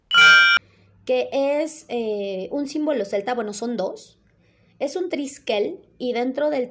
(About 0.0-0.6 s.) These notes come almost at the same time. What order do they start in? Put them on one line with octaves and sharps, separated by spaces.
F#7 F6 D7 G6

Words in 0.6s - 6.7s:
que es eh, un símbolo celta, bueno, son dos. Es un triskel y dentro del